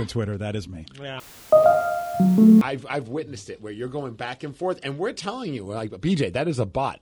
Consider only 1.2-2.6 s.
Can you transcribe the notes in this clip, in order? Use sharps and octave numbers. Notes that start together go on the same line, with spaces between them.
D#5
F5
F#3
A3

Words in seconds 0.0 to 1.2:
and Twitter. That is me. Yeah.